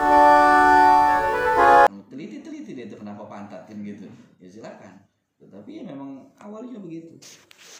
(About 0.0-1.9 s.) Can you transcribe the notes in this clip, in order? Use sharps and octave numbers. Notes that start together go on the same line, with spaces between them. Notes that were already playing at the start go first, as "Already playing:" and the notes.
Already playing: D4 F#4 A4
D5
C#5
A4
B4
A4
C#4 F4 G#4 B4